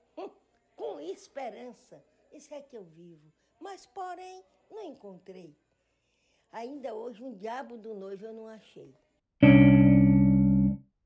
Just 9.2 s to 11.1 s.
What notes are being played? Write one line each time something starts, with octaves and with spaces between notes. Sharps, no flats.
C2 C#4 D4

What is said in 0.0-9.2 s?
Hum, com esperança, isso é que eu vivo mas porém não encontrei. Ainda hoje um diabo do noivo eu não achei.